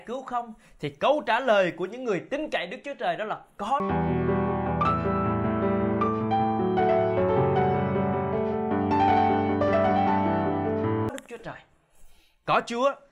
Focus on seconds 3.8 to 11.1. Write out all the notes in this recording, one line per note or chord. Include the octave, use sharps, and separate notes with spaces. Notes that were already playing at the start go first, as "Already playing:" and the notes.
Already playing: G3 C#6
E2
B2
G3
G3
E2
D6
A2 E6
G3
A2
A2
G3
A2
A3 D6
A2
G5
A2
F#3
A3 F#5
E5
A2
F#2 C#5
A4
C#3 G4
G3 F#5
G3
G3
G3
A3
A3
G2
G2 A5
G5
A3 F#5
G5
G2
G2
D5
G3
E5
G2 F#5
G5
G2 A5
E3
G2
A3
A2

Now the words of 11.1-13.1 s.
Đức Chúa Trời. Có Chúa,